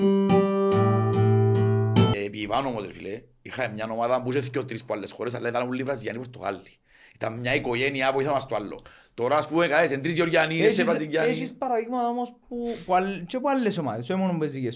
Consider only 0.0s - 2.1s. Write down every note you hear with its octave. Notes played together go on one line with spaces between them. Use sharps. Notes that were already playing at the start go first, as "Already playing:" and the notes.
Already playing: G3
G3 G4
A2
A2
A2
B2 A4